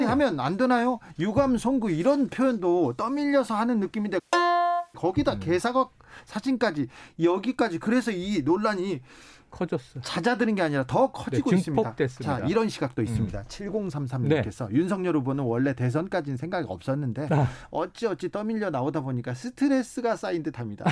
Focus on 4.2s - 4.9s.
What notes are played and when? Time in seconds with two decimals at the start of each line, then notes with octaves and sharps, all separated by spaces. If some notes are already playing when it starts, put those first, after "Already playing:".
4.33 F4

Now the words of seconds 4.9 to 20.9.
거기다 개사각 사진까지 여기까지 그래서 이 논란이 커졌어. 잦아드는 게 아니라 더 커지고 네, 있습니다. 증폭됐습니다. 음. 자, 이런 시각도 있습니다. 7033님께서 윤석열 후보는 원래 대선까지는 생각이 없었는데 아. 어찌 어찌 떠밀려 나오다 보니까 스트레스가 쌓인 듯합니다.